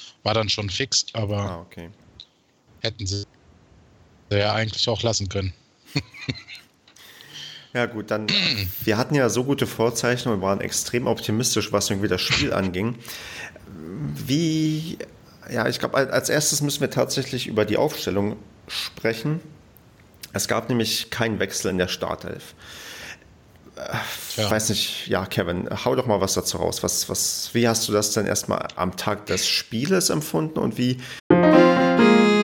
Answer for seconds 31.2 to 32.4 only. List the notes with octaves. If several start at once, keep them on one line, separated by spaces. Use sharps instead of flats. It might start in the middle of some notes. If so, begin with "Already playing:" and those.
F3
D#4
F3 C4 F4
C4
G#3 A#3 G#4